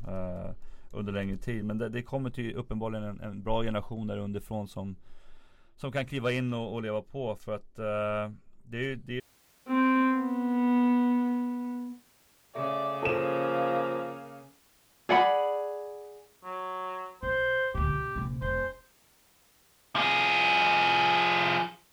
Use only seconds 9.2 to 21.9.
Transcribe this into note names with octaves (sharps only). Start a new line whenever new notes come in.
C4
B3
C#3 A3 D5
F3 A#3 A4 E7
G#4 D5 F#5 B5
F#3
B1 C5
D2 A#2 G4
B2
D#1 C3
E1 C5
F3 G#4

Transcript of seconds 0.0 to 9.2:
Eh, under längre tid. Men det, det kommer till uppenbarligen en, en, bra generation där underifrån som Som kan kliva in och, och leva på för att eh, det är ju det